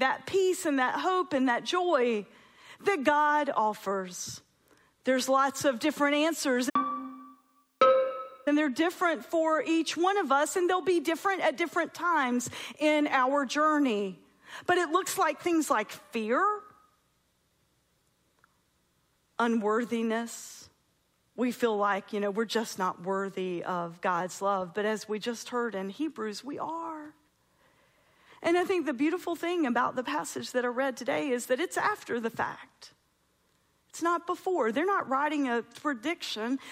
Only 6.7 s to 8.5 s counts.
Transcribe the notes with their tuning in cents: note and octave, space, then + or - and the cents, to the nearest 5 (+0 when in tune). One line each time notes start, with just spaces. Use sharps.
C4 +10 D6 -20
C5 +0 E6 -35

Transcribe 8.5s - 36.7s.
and they're different for each one of us, and they'll be different at different times in our journey. But it looks like things like fear, unworthiness, we feel like, you know, we're just not worthy of God's love. But as we just heard in Hebrews, we are. And I think the beautiful thing about the passage that I read today is that it's after the fact. It's not before. They're not writing a prediction,